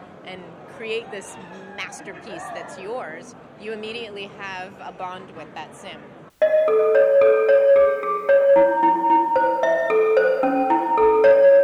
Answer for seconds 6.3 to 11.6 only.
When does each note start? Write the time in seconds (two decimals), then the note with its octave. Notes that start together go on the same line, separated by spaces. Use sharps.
6.42 D#5
6.68 A4
6.95 C#5
7.21 A4
7.49 C#5
7.76 G#4
8.03 G#4
8.29 C#5
8.56 E4
8.83 E4
9.10 E4
9.36 C5
9.63 E5
9.90 A4
10.17 C5
10.43 C#4
10.70 E4
10.98 A4
11.24 C#5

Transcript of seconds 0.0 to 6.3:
and create this masterpiece that's yours, you immediately have a bond with that sim.